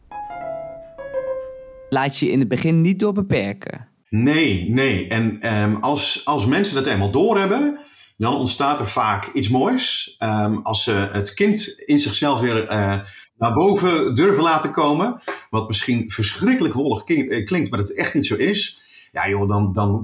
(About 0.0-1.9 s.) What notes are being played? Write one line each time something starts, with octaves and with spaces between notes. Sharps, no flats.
G#5
F5
E5
C#5
C5
C5